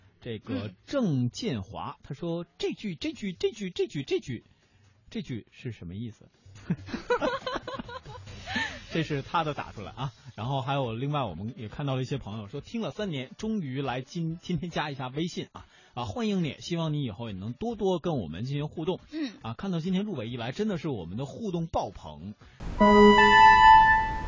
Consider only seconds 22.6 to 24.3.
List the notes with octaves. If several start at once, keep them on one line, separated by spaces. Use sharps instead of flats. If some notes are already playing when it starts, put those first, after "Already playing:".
G#3 B5
A5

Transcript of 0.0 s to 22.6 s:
这个嗯郑建华，他说这句这句这句这句这句这句是什么意思？这是他的打出来啊，然后还有另外我们也看到了一些朋友说听了三年，终于来今今天加一下微信啊啊，欢迎你，希望你以后也能多多跟我们进行互动。嗯，啊，看到今天入围一来，真的是我们的互动爆棚。